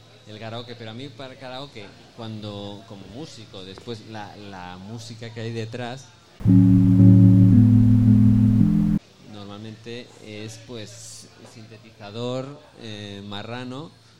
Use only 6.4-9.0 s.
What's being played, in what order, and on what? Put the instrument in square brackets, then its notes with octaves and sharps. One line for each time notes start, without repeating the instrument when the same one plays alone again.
[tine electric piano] A2 F#3 C#4
A2 F#3 C#4
A2 G#3 B3
A2 G#3 B3
E3 G#3 D4